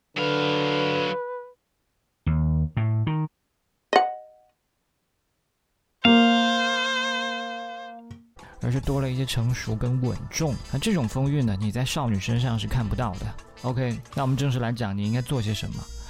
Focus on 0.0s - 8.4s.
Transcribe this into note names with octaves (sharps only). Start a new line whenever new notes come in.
D3 F#3 B4 F5
D#2
A2
D#3
D#5 F#5
A#3 C5 F5